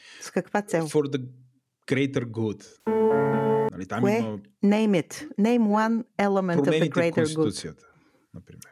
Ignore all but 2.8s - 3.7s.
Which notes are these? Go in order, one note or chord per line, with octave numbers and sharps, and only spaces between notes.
A3
C#3
A3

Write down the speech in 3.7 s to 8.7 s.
Нали, там Кое? има Name it. Name one element of the greater good. Конституцията, например.